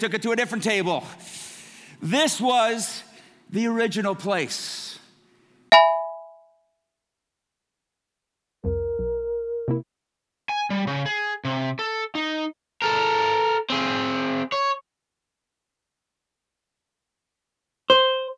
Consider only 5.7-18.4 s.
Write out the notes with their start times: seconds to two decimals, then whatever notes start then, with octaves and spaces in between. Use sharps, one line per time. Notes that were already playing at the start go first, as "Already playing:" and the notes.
5.72 E5 G#5 B5
8.64 C2 F2 A#4
8.99 B1
9.68 C3 A#3 E4
10.49 G#5
10.70 G3
10.87 C#3
11.06 G#4
11.45 C3
11.79 A4
12.15 D#4
12.82 A4 A#4
13.70 C4 G#4
14.52 C#5
17.90 C5